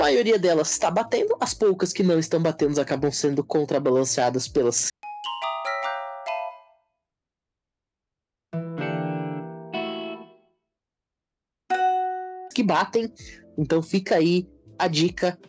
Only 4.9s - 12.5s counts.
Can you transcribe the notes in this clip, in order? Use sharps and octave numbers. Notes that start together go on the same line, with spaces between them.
G#5
A#5 C6 F7 F#7
E5 G5 A#5 D6 D#6
C#5 G5 E6 F6 A#6 B6
F5 G5 A#5 D6 F#6 G6
E5 F5 A5 B5 D#7
E3
D3 A#3 D4 G4 C#7
A3 E4 F#4
F#4 F#5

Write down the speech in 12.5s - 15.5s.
que batem. Então fica aí a dica,